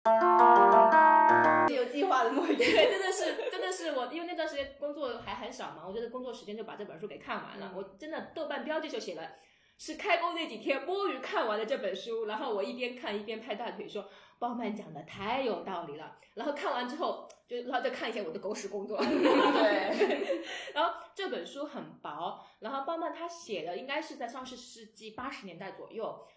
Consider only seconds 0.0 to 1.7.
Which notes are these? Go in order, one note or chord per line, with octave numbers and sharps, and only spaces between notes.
A3
F4
A#3
G3
A3
D#4
A#2
D#3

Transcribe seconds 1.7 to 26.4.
是有计划的摸鱼。对，真的是，真的是我，因为那段时间工作还很少嘛，我觉得工作时间就把这本书给看完了。我真的豆瓣标记就写了，是开工那几天摸鱼看完了这本书，然后我一边看一边拍大腿说，鲍曼讲的太有道理了。然后看完之后，就然后再看一下我的狗屎工作。对，然后这本书很薄，然后鲍曼他写的应该是在上世世纪八十年代左右。